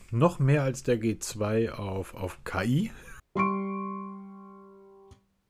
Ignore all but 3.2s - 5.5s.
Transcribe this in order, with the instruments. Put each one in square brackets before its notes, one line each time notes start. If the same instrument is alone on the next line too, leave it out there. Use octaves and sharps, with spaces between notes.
[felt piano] G3 C6 C#6 D7